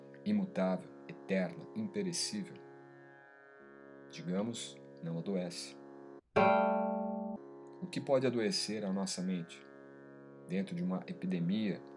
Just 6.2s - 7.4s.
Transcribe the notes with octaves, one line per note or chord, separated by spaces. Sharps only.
G3 A3 F5 G5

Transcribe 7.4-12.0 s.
O que pode adoecer a nossa mente? Dentro de uma epidemia